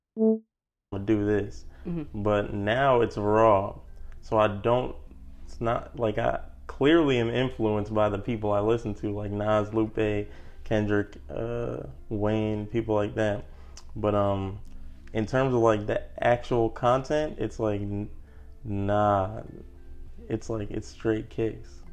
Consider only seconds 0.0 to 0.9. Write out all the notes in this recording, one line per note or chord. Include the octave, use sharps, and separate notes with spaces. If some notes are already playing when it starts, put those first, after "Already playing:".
A3